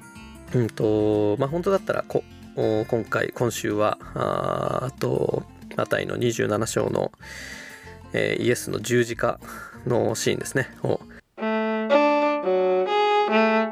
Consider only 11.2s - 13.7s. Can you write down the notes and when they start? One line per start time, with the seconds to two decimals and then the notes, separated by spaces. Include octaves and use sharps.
11.39 A3
11.90 D4
12.43 F#3
12.88 G#4
13.31 A3